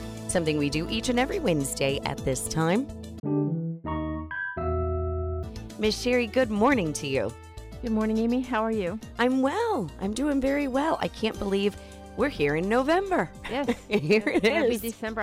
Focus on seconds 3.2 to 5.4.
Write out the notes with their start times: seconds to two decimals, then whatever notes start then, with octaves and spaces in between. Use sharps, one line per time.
3.23 D3 G#3 D4 G4
3.47 E3
3.84 D#2 D#4 D#5 A#5 C#6
4.31 B5 G6 G#6
4.56 A#1 E2 F#4 E5 F5 E6